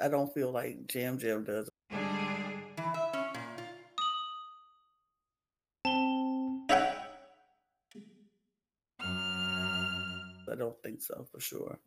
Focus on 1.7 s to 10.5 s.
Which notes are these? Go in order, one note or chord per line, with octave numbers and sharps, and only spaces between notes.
G#2 D3 G3 G#3 D4 G#4
E3
E5
C#4
A#2
F4
D#6 F#7
C4 A5 G7
D#4 E4 C#5 E5 F#5 G5
F#2 F6